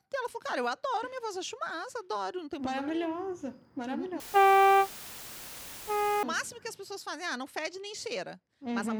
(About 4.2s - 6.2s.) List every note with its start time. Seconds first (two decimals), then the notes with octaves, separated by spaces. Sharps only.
4.35 G4
5.89 G#4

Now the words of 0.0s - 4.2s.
E ela falou, cara, eu adoro minha voz, acho massa, adoro, não tem. Maravilhosa, maravilhosa.